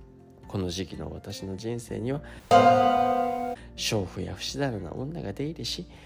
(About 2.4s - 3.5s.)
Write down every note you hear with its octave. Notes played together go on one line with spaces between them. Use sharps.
B3 C5 F5